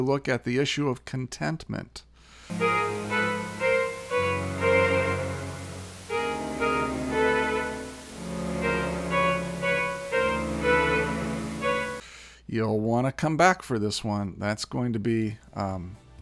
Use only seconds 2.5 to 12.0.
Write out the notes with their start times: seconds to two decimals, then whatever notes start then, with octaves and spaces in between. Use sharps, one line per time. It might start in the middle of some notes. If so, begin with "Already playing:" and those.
Already playing: G#2 F3
2.59 G#4 A#4
3.09 A4 B4
3.60 A#4 C5
4.10 F#2 C#3 E3 B4 C#5
4.60 A#4 C5
6.10 D2 C3 D#3 G#4 A#4
6.60 G#4 A#4
7.10 A4 B4
8.10 D2 C#3 F3
8.61 A#4 C5
9.10 B4 C#5
9.61 B4 C#5
10.11 D2 C#3 E3 A#4 C5
10.62 A4 B4
11.61 B4 C#5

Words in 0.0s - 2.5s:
to look at the issue of contentment.